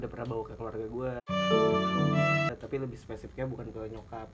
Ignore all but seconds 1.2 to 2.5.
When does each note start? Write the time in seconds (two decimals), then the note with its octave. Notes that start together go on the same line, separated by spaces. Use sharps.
1.29 F#2 D5
1.50 F#3 A3 E4 A4
1.72 F#2 D5
1.94 D3 B3 E4
2.15 E3 E5